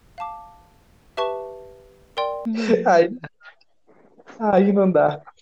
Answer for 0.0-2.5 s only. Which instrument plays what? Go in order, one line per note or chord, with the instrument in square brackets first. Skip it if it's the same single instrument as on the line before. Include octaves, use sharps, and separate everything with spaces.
[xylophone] F5 A5 D6
G4 B4 E5 A5 C#6
A#4 D5 G5 C6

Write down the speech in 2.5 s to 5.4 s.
não. aí, aí não dá.